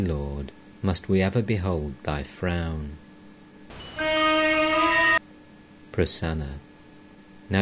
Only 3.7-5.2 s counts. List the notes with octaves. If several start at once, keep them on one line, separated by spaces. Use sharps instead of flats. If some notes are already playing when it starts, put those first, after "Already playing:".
F#7
D#4 G6
D#6
G6
D#6
E4 D#6
A#6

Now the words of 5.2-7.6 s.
Prasanna. Now